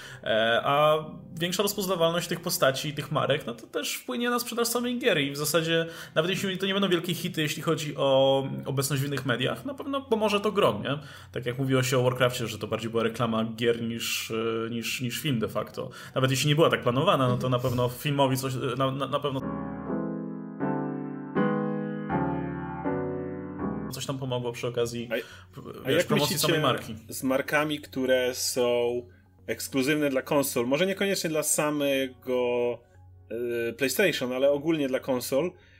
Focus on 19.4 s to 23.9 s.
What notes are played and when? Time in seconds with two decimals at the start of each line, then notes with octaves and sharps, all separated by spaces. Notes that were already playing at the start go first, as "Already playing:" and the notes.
Already playing: D2 C3 E3 G#3 C#4
19.86 E3 G#3 C4 E4 A4
20.60 D3 G3 C4 E4 A4
21.35 D#3 G#3 B3
22.09 D#2 C#3 F3
22.84 F#2 D3 F#3 B3 D4
23.59 D2 C3 E3 G#3